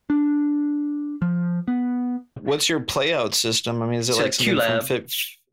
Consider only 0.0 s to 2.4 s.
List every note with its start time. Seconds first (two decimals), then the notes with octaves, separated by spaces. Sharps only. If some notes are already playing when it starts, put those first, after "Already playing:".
0.10 D4
1.22 F3
1.68 B3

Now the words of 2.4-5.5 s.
What's your playout system? I mean, is it so like QLab?